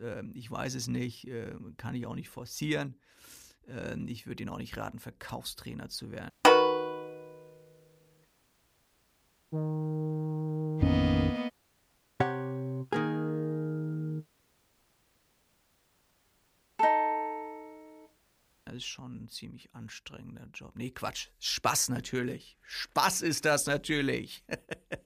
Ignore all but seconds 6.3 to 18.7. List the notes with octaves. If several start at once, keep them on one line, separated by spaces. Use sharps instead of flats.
D#3 F#4 B4
D#3
A1 F2 A#3 B3 C#4 D#5
C3 G4 C#5 F#5
D#3 A#3 G#4
D#4 A4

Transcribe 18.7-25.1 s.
Das ist schon ein ziemlich anstrengender Job. Nee, Quatsch. Spaß natürlich. Spaß ist das natürlich.